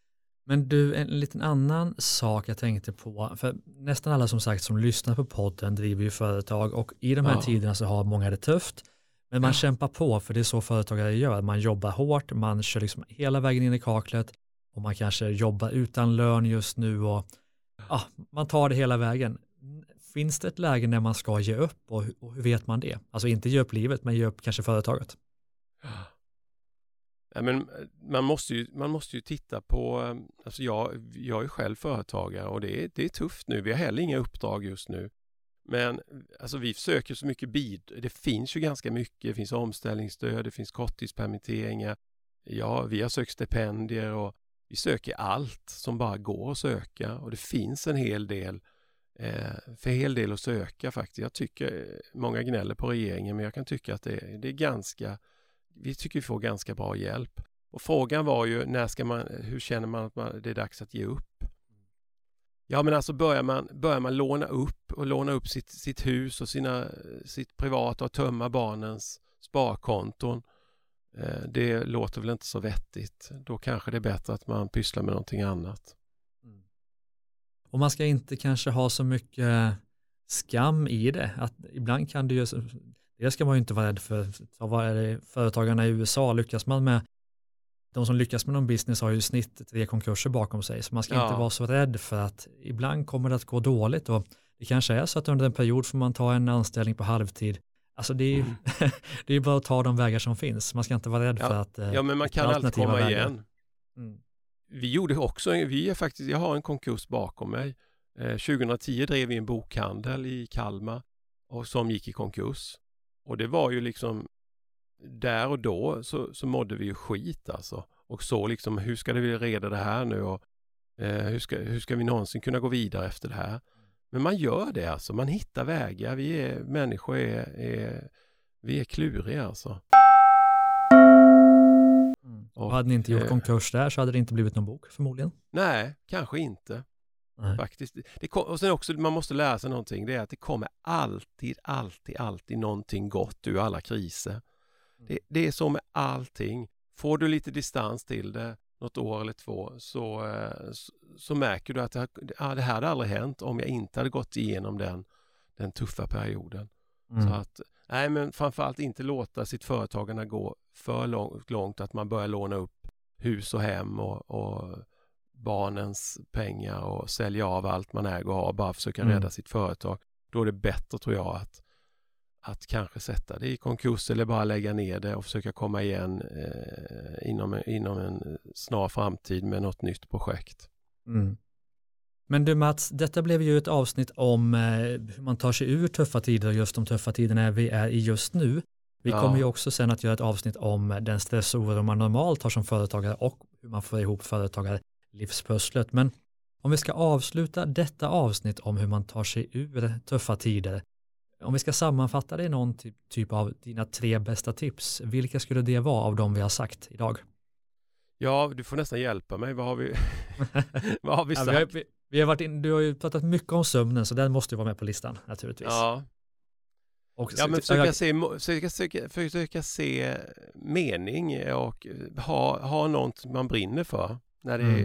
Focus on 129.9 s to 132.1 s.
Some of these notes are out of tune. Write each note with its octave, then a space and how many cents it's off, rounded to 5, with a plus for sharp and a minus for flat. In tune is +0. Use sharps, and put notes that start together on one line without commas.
G5 +0 E6 +0
C4 +0 E5 +20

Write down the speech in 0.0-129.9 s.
Men du, en liten annan sak jag tänkte på, för nästan alla som sagt som lyssnar på podden driver ju företag och i de här ja. tiderna så har många det tufft. Men man ja. kämpar på för det är så företagare gör, man jobbar hårt, man kör liksom hela vägen in i kaklet och man kanske jobbar utan lön just nu och ja, man tar det hela vägen. Finns det ett läge när man ska ge upp och, och hur vet man det? Alltså inte ge upp livet men ge upp kanske företaget. Ja, men eh, man, måste ju, man måste ju titta på, eh, alltså jag, jag är själv företagare och det är, det är tufft nu. Vi har heller inga uppdrag just nu. Men eh, alltså vi försöker så mycket bid. Det finns ju ganska mycket. Det finns omställningsstöd, det finns korttidspermitteringar. Ja, vi har sökt stipendier och vi söker allt som bara går att söka och det finns en hel del eh, för hel del att söka faktiskt. Jag tycker, många gnäller på regeringen men jag kan tycka att det, det är ganska vi tycker vi får ganska bra hjälp. Och frågan var ju, när ska man, hur känner man att man, det är dags att ge upp? Ja men alltså börjar man, börjar man låna upp och låna upp sitt, sitt hus och sina, sitt privata och tömma barnens sparkonton. Eh, det låter väl inte så vettigt. Då kanske det är bättre att man pysslar med någonting annat. Mm. Och man ska inte kanske ha så mycket skam i det. Att ibland kan det ju, det ska man ju inte vara rädd för. Vad är det företagarna i USA lyckas man med? De som lyckas med någon business har ju i snitt tre konkurser bakom sig, så man ska ja. inte vara så rädd för att ibland kommer det att gå dåligt och det kanske är så att under en period får man ta en anställning på halvtid. Alltså det är ju mm. det är bara att ta de vägar som finns. Man ska inte vara rädd ja. för att Ja, men man kan alltid komma vägar. igen. Mm. Vi gjorde också, vi är faktiskt, jag har en konkurs bakom mig. Eh, 2010 drev vi en bokhandel i Kalmar och som gick i konkurs. Och det var ju liksom där och då så, så mådde vi ju skit alltså. Och så liksom, hur ska vi reda det här nu och eh, hur, ska, hur ska vi någonsin kunna gå vidare efter det här? Men man gör det alltså, man hittar vägar. Vi är, människor är, är Vi är kluriga alltså.